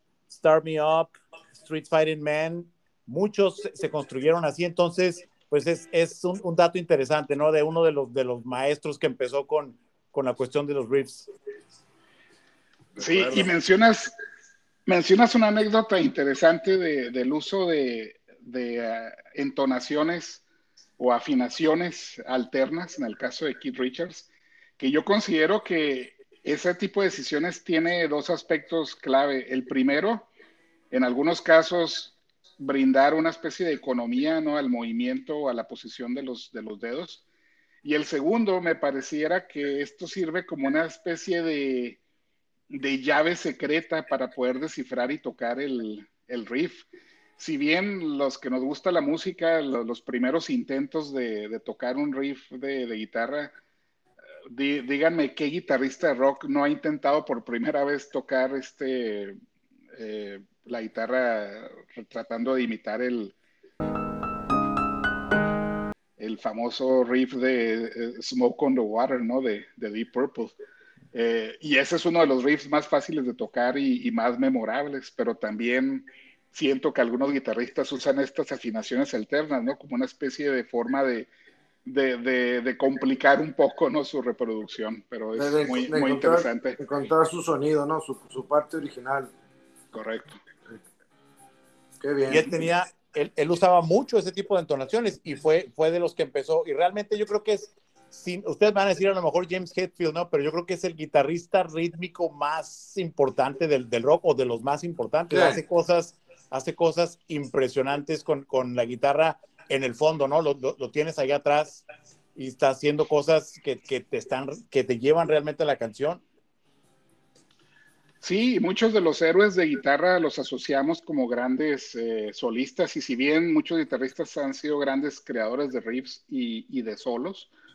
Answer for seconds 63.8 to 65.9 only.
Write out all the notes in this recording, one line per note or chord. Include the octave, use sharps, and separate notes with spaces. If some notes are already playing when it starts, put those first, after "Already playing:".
Already playing: D#3 G#3 B3 D#4 E6
E6
E6
C#3 G#3 D#4 D#6
E6
F#6
D#3 G#3 D#4 F#6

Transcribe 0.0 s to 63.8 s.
Start Me Up, Street Fighting Man, muchos se construyeron así, entonces pues es, es un, un, dato interesante, ¿no? De uno de los, de los maestros que empezó con, con la cuestión de los riffs. Sí, y mencionas, mencionas una anécdota interesante de, del uso de, de uh, entonaciones o afinaciones alternas, en el caso de Keith Richards, que yo considero que ese tipo de decisiones tiene dos aspectos clave. El primero, en algunos casos, brindar una especie de economía ¿no? al movimiento o a la posición de los, de los dedos. Y el segundo, me pareciera que esto sirve como una especie de, de llave secreta para poder descifrar y tocar el, el riff. Si bien los que nos gusta la música, los, primeros intentos de, tocar un riff de, guitarra, díganme qué guitarrista de rock no ha intentado por primera vez tocar este eh, la guitarra tratando de imitar el,